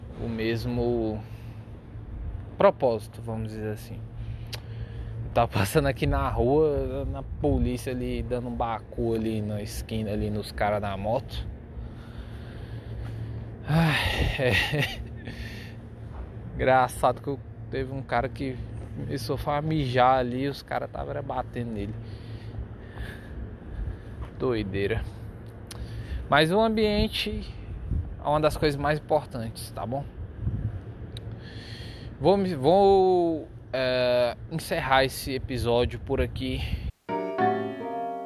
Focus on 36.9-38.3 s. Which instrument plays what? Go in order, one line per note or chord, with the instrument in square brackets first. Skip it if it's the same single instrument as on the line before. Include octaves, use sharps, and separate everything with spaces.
[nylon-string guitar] F#3 D4 [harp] G4 E5 [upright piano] A#4
[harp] F#1 C4 [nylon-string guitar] A2 G4 [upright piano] C#4 A6 [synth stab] F#4
[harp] G4 D#5 F5 [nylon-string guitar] A#4